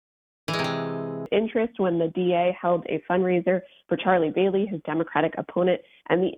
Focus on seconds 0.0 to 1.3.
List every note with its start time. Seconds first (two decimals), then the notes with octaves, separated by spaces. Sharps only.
0.48 E3
0.53 G#3
0.59 C3
0.64 G#3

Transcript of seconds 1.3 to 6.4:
interest when the DA held a fundraiser for Charlie Bailey, his Democratic opponent, and the